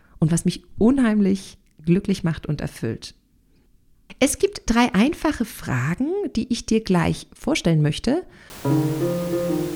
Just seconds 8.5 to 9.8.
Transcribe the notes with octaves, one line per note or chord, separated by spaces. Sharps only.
C#3
D#3
F3
F3
D#3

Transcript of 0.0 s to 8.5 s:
und was mich unheimlich glücklich macht und erfüllt. Es gibt drei einfache Fragen, die ich dir gleich vorstellen möchte